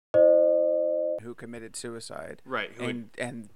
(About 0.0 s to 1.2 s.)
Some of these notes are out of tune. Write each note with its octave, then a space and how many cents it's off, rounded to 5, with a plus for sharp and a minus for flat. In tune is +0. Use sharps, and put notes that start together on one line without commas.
E4 +0 C5 +0 D#5 -40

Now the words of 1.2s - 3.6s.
who committed suicide Right, who and and